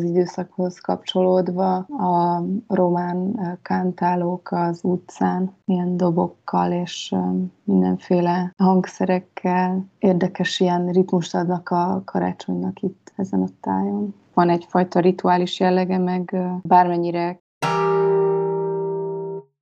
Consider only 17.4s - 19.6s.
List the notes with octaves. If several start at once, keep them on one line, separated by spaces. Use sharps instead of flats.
E3 G3 G4 A#4